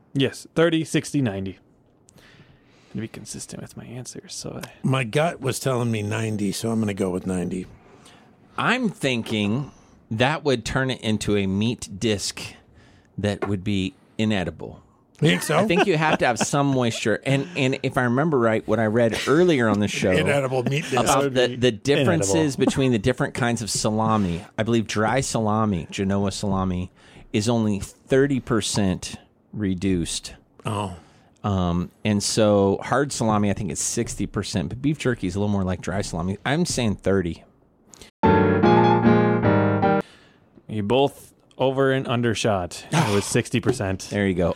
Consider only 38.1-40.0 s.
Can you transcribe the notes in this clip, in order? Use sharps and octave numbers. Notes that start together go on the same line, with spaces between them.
G2 D#3 F#3 A3 A5
A#2 F3 G#3 G#5
A5
G#5
A5
A#2 F3 G#3 G#5
G#2 D#3 G3
D#3 G3 G5